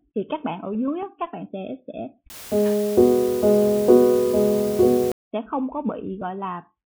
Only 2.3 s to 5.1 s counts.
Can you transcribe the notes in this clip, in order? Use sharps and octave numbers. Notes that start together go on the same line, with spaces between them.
G#3
B3 F#4
G#3
B3 F#4
G#3
B3 F#4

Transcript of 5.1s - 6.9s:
sẽ không có bị gọi là